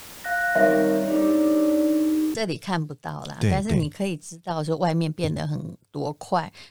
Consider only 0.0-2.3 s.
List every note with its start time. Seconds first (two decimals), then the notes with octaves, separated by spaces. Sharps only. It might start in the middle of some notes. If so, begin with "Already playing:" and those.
0.24 F5 F#6 A#6
0.55 D#3 G3 C4 C#5 E5
1.08 D4 D#4 G4 A4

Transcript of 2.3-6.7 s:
这里看不到啦，但是你可以知道说外面变得很多快。